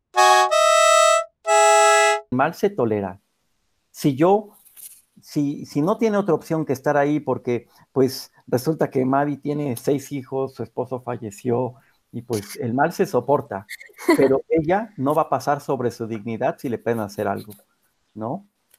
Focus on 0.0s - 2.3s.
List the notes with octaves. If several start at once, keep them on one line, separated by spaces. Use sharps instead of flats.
F#4 D#5 G#5
D#5 E5
G#4 E5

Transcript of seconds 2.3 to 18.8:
mal se tolera. Si yo, si, si no tiene otra opción que estar ahí porque, pues, resulta que Mavi tiene seis hijos, su esposo falleció, y pues el mal se soporta, pero ella no va a pasar sobre su dignidad si le pueden hacer algo, ¿no?